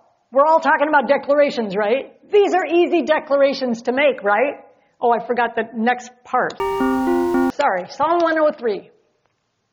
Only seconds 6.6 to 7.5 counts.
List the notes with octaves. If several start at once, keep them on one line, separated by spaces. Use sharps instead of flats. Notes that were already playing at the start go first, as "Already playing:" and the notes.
Already playing: G4 A#5
C4
F4
C4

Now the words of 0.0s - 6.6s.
we're all talking about declarations, right? These are easy declarations to make, right? Oh, I forgot the next part.